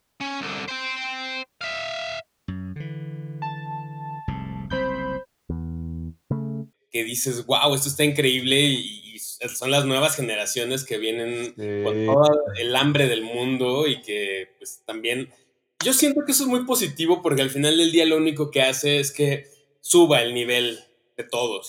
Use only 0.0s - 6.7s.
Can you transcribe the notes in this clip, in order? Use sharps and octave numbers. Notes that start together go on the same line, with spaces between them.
C#4
C2 D3
C5 G5
E5 F5
F#2
D3 E3
A5
F1 C2 G#2
F#1 C2 C4 C5 B5 G6
E2
C#3 A3